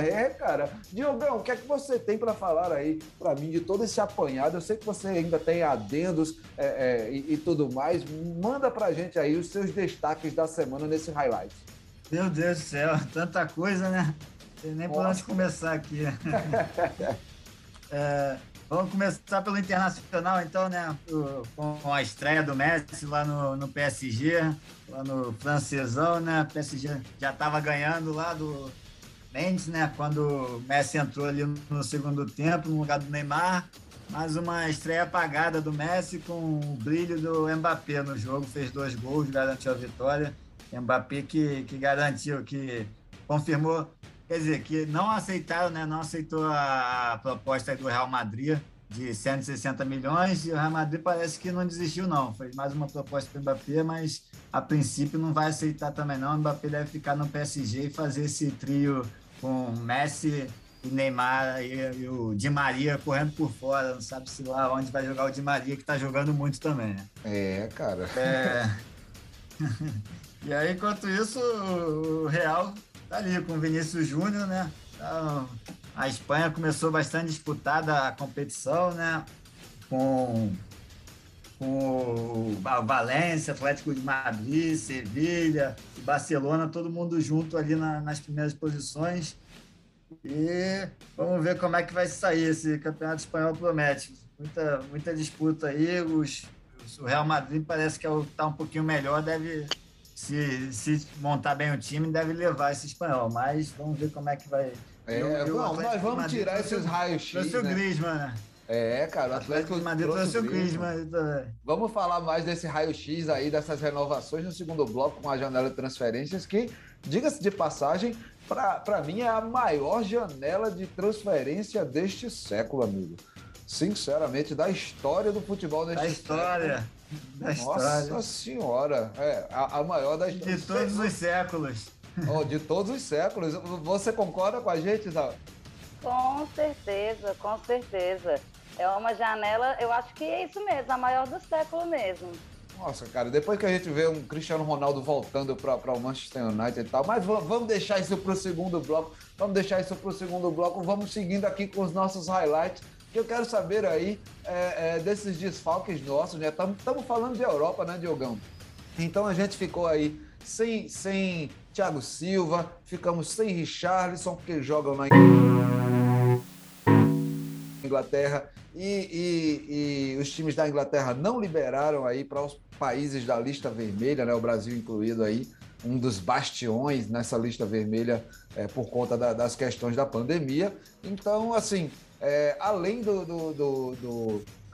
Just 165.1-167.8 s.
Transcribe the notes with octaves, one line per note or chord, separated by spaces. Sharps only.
B2 D#3 F#3 C#4 F#4
A2 D#3 A3 C#4 F#4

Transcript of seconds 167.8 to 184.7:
Inglaterra, e, e, e os times da Inglaterra não liberaram aí para os países da lista vermelha, né? O Brasil incluído aí, um dos bastiões nessa lista vermelha é, por conta da, das questões da pandemia. Então, assim, é, além do, do, do, do